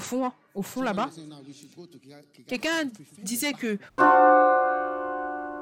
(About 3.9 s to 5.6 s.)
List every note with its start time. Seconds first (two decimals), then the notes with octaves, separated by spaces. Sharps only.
3.98 D4 F4 F#4 C5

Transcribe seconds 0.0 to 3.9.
fond, hein, au fond là-bas. Quelqu'un disait que,